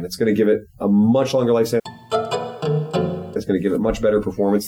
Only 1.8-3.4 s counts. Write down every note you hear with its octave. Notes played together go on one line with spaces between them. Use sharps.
A5
A4 D5 E5 F5
G#4 B4 D5 F#5 G#5
D3 D#3
F#2 A2 F3 F#3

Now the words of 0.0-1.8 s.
It's going to give it a much longer lifespan.